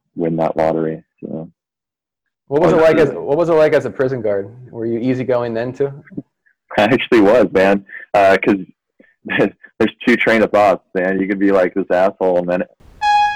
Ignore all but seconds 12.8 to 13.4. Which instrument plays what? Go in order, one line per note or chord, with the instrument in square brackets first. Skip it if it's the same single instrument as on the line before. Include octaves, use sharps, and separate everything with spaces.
[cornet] G#5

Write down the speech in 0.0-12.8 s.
win that lottery. So. What was it like as sure. What was it like as a prison guard? Were you easygoing then too? I actually was, man. Uh, because there's two train of thoughts, man. You could be like this asshole, and then